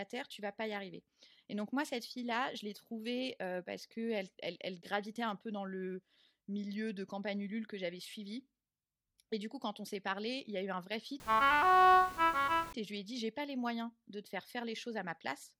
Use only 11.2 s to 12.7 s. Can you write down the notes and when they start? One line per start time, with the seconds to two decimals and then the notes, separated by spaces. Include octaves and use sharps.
11.28 A3
11.40 C#4
11.51 D4
11.62 F#4
12.19 E4
12.34 C#4
12.49 E4